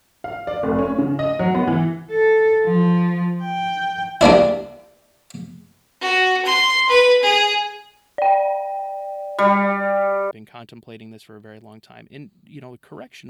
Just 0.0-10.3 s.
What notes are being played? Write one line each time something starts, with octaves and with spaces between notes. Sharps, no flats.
F5
D5
F1
C#4
C#3
D#5
F#3
B3
E3
A4
F3
G5
G3 A#3 D4 E4
F#4
C6
B4
G#4
D5 G5
G3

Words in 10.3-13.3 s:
been contemplating this for a very long time, and you know, the correction